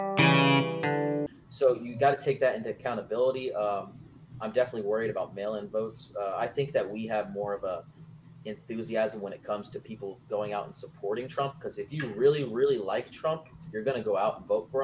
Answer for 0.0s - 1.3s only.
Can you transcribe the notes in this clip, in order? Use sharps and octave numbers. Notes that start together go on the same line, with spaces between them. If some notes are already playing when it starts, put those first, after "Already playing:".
Already playing: G3
C#3 E3
D3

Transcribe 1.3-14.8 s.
So you got to take that into accountability. Um, I'm definitely worried about mail-in votes. Uh, I think that we have more of a enthusiasm when it comes to people going out and supporting Trump. Because if you really, really like Trump, you're going to go out and vote for